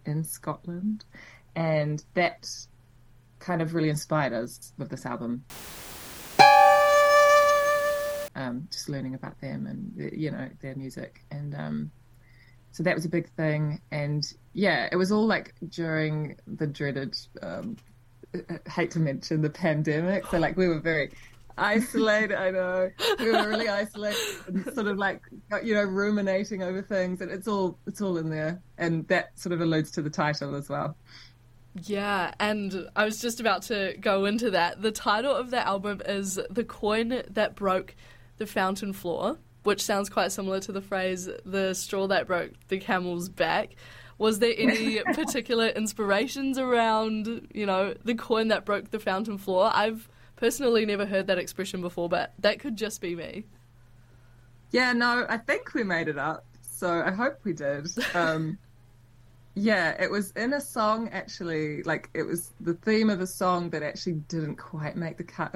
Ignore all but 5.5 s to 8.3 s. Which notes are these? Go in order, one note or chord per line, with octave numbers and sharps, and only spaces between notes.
D5 G5 G#5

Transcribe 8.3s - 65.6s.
Um, just learning about them and you know their music, and um, so that was a big thing. And yeah, it was all like during the dreaded. Um, I hate to mention the pandemic. So like we were very isolated. I know we were really isolated and sort of like you know ruminating over things, and it's all it's all in there, and that sort of alludes to the title as well. Yeah, and I was just about to go into that. The title of the album is "The Coin That Broke the Fountain Floor," which sounds quite similar to the phrase "the straw that broke the camel's back." Was there any particular inspirations around, you know, the coin that broke the fountain floor? I've personally never heard that expression before, but that could just be me. Yeah, no, I think we made it up. So I hope we did. Um, yeah, it was in a song actually. Like it was the theme of a song that actually didn't quite make the cut